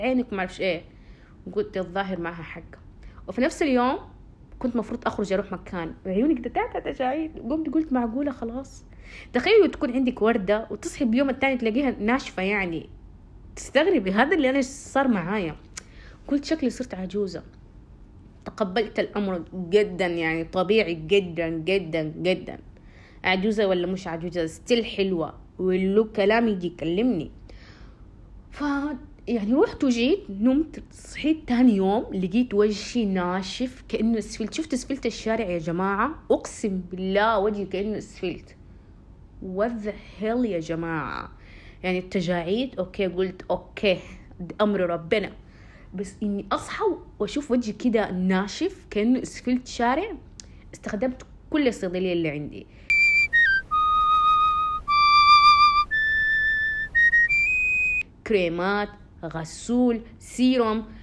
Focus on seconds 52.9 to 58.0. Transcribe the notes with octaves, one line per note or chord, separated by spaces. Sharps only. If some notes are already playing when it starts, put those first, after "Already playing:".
Already playing: D7
A#6
G6
D#6
D6
A6
A#6
A#6
D7
D#7